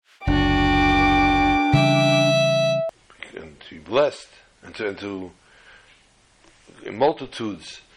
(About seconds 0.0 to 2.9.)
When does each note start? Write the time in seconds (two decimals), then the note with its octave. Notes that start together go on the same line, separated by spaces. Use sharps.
0.27 F#1 D2 D4 F#4 G5 D6
1.73 C#3 E3 G3 E5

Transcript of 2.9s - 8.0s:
and to be blessed and to, and to multitudes